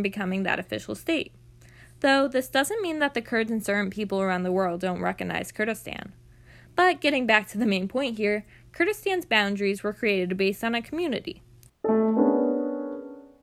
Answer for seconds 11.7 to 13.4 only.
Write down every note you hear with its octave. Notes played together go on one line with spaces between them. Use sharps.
A3 A4
B3 C#4 D4 G#4 A#4 B4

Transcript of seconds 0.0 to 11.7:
becoming that official state. Though this doesn't mean that the Kurds and certain people around the world don't recognize Kurdistan. But getting back to the main point here, Kurdistan's boundaries were created based on a community.